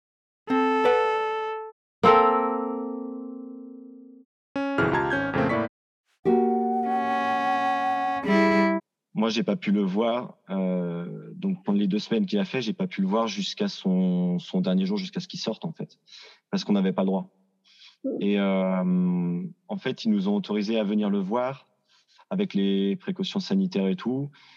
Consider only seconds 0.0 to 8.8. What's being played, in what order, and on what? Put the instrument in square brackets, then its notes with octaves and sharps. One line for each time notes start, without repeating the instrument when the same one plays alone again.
[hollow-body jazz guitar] C4 [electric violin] A4
[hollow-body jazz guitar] B4 D5 F#5
[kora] A#3 C4 A4 A#4
[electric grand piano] C#4
G1 F2 B2 E3 G#4 F6
C#2 F4 G4 A5 A#5 G#6
G#1 C#4 G6 G#6
F2 A#2 C#3 A3 A#3 C4
A2 A#3 E4 D5 C#6 B6
[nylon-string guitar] A#3 F#4 G4 [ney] F#5
[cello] C#4
[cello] G3 E4 [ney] G#4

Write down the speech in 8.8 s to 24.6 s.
moi j'ai pas pu le voir. Euh, donc pendant les deux semaines qu'il a fait, j'ai pas pu le voir jusqu'à son son dernier jour, jusqu'à ce qu'il sorte en fait, parce qu'on n'avait pas le droit. Et euh, en fait, ils nous ont autorisé à venir le voir avec les précautions sanitaires et tout,